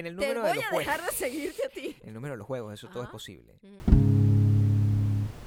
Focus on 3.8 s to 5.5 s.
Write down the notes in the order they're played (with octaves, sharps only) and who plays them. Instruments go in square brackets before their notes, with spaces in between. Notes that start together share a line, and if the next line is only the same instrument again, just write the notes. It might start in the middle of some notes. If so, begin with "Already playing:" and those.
[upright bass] G#2 C#3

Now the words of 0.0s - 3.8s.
en el te de voy los a juegos. dejar de seguirte a ti. El número de los juegos, eso todo es posible.